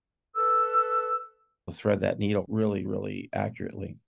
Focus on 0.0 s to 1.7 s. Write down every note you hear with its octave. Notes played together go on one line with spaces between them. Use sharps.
A4 B4 E6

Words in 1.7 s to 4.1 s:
to thread that needle really, really accurately.